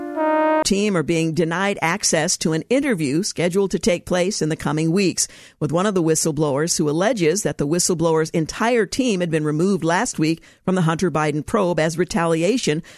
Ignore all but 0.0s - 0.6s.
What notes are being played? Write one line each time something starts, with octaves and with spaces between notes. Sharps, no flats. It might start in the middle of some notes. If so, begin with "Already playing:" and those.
Already playing: D4 F4
D#4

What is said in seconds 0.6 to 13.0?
team are being denied access to an interview scheduled to take place in the coming weeks with one of the whistleblowers who alleges that the whistleblower's entire team had been removed last week from the Hunter Biden probe as retaliation